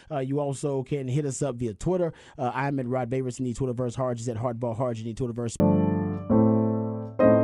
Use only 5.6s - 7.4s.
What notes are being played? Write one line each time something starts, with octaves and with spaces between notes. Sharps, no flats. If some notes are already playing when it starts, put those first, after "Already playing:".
Already playing: G2 D3 F3 A3 D4 D5
A2 A3 C4
A2 A3 C4 D#4 C5 D#5